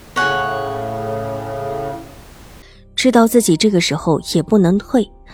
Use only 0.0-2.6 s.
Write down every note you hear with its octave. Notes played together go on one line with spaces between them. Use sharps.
A2 C#3 C#5 F#5 G#5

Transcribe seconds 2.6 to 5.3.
知道自己这个时候也不能退，